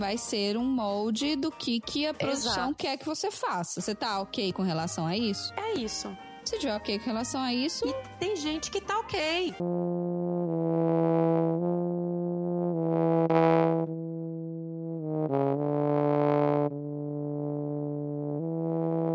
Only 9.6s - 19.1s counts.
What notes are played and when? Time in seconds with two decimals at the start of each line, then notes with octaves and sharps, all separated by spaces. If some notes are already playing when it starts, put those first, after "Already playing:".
Already playing: F3
10.47 E3
11.60 F3
12.73 E3
13.30 E3
13.87 E3
15.01 D#3
15.29 C#3
15.57 D3
16.71 D3
18.40 E3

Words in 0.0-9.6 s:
vai ser um molde do que, que a produção Exato. quer que você faça. Você tá ok com relação a isso? É isso. Se tiver ok com relação a isso, E tem gente que tá ok.